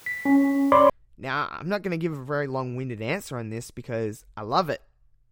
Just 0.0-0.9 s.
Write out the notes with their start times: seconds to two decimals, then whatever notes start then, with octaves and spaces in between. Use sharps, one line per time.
0.06 B6
0.25 C#4
0.72 C#5 D5 B5 C6 D6